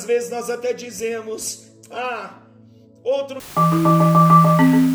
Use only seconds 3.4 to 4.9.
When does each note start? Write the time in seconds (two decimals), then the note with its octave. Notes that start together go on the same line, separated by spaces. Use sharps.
3.57 E3
3.72 E4
3.85 E3
4.00 E3
4.15 E3
4.30 E3
4.44 E3
4.59 C4
4.73 C4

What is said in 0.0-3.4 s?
vezes nós até dizemos: ah, outro